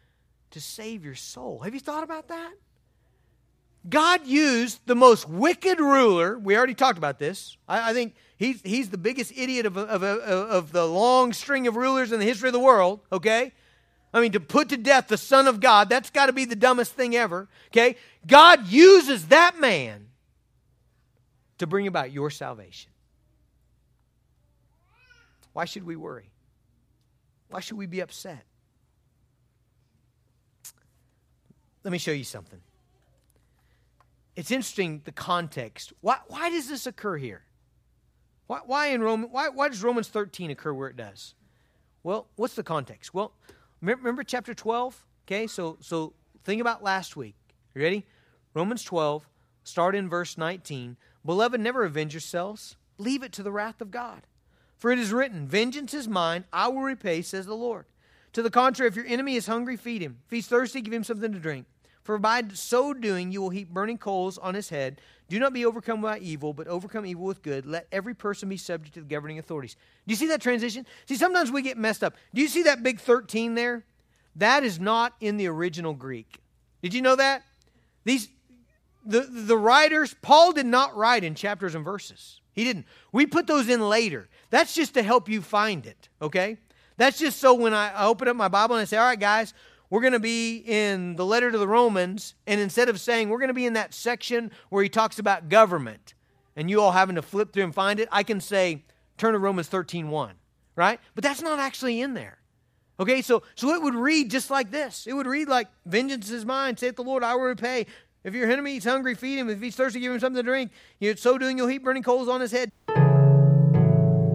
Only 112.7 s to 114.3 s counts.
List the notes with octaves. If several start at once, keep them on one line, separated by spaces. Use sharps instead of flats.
A4
C#3 E3 G#4
A2 F#3